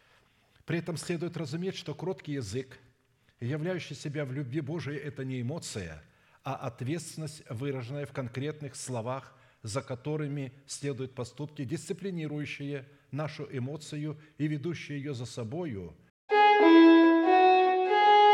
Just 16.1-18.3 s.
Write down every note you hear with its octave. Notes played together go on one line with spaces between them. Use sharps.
G#4
E4
F#4
G#4